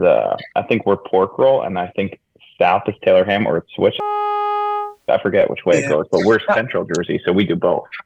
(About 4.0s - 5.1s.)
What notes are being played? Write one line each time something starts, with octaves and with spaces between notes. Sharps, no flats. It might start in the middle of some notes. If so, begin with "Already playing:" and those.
Already playing: G#4